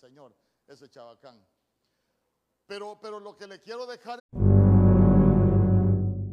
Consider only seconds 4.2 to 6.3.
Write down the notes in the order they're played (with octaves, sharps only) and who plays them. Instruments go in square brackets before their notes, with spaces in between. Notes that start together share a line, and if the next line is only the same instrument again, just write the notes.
[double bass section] G1 G#2 F#3